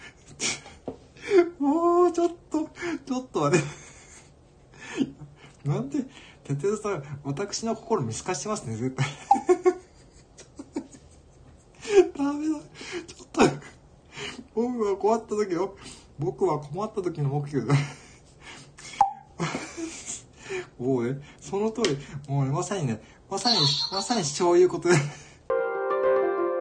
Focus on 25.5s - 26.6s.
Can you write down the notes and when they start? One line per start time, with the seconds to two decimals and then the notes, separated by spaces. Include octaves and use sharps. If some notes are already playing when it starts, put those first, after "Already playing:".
Already playing: G4 A#4 C5
25.58 G3
25.75 G3
25.90 G3 D5
26.03 G3 C5
26.16 D5
26.22 F4
26.38 F4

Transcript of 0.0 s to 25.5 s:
もうちょっと、ちょっと待ってなんで、ててさん、私の心見透かしてますね、絶対。ダメだ。ちょっと、僕は困った時よ。僕は困った時の目標だ。もうね、その通り、もうね、まさにね、まさに、まさにそういうことで。